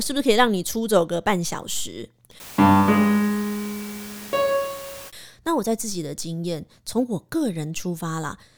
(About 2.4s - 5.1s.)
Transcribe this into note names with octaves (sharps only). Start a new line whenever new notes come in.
G2
G#3
C#5